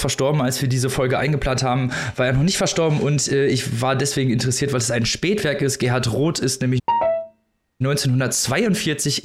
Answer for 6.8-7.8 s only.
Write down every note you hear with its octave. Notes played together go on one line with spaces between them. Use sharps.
A#5
E5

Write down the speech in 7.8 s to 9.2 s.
1942